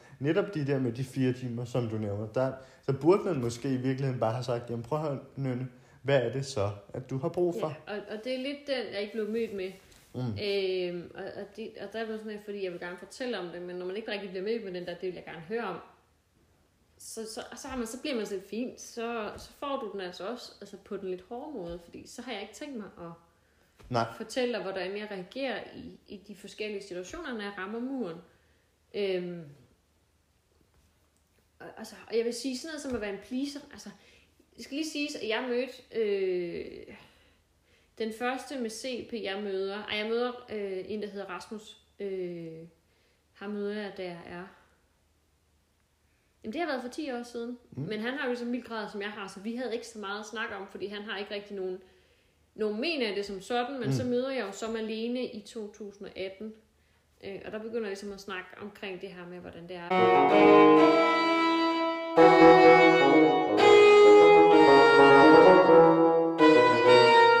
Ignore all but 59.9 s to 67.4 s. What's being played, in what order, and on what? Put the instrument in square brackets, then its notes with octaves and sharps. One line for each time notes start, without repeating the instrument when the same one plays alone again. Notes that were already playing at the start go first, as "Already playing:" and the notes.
Already playing: [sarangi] F#3
[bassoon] A#2
C#3
[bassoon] D#3 [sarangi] G#3
[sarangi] E4
[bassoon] E3 [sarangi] F#4
[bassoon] E3
E3
E3
C#3
D#3
G#2
[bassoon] A#2 [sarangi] G#4
[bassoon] G#2
E3
E3
[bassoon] D#3 [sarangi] A#4
[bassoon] C#3
C#3
C#3
D#3
E3
F#3
E3
[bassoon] D#3 [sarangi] B4
[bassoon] B2
A#2
[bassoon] B2 [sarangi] A#4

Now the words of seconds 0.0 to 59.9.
netop de der med de fire timer, som du nævner, der, så burde man måske i virkeligheden bare have sagt, jamen prøv at høre, Nynne, hvad er det så, at du har brug for? Ja, og, og det er lidt den, jeg ikke blev mødt med. Mm. Øhm, og, og, det, og der er sådan lidt, fordi jeg vil gerne fortælle om det, men når man ikke rigtig bliver mødt med den der, det vil jeg gerne høre om. Så, så, så, har man, så bliver man sådan lidt fint, så, så får du den altså også altså på den lidt hårde måde, fordi så har jeg ikke tænkt mig at Nej, fortælle dig, hvordan jeg reagerer i, i de forskellige situationer, når jeg rammer muren. Øhm, og, altså, og jeg vil sige sådan noget som at være en pleaser. Altså, det skal lige siges, at jeg mødte øh, den første med CP, jeg møder. Og jeg møder øh, en, der hedder Rasmus. Øh, ham møder jeg, da jeg er... Jamen, det har været for 10 år siden. Mm. Men han har jo så mild grad, som jeg har, så vi havde ikke så meget at snakke om, fordi han har ikke rigtig nogen nogen mener af det som sådan, men mm. så møder jeg jo som alene i 2018. Øh, og der begynder jeg ligesom at snakke omkring det her med, hvordan det er